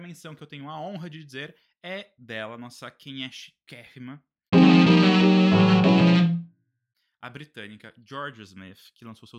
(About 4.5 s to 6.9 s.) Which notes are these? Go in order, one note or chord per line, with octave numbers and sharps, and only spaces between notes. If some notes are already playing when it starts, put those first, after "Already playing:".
D#3 F3 G#3 C4
F#3
F3
F3 G3 A#3 D#4
F#3
A#3 D#4 G4
A2 E3 G3
B2 F#3 G#3 C#4 E4
F3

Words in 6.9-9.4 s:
a britânica Georgia Smith, que lançou seu